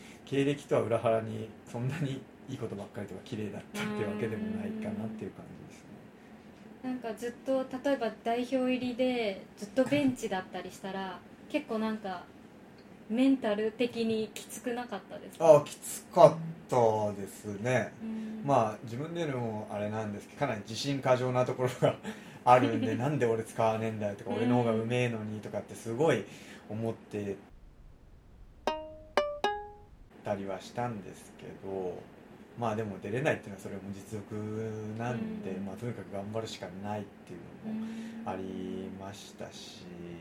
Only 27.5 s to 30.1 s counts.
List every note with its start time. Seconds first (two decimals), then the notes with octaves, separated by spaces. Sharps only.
28.67 D#4
29.17 D5
29.44 G#4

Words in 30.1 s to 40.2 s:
たりはしたんですけどまあでも出れないっていうのはそれも実力なんで、うん。まあ、とにかく頑張るしかないっていうのもうんありましたし